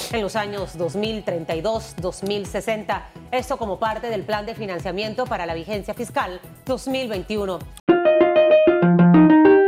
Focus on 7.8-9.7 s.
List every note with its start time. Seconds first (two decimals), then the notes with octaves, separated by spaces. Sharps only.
7.89 F4
8.05 D#5
8.21 F4
8.36 D#5
8.51 D#5
8.67 F4
8.82 F3
8.99 F3
9.14 D#4
9.30 D#4
9.45 G4